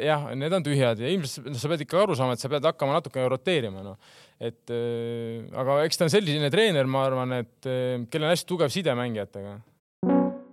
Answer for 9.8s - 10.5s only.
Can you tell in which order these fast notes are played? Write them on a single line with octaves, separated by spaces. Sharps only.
F#3 B3 C#4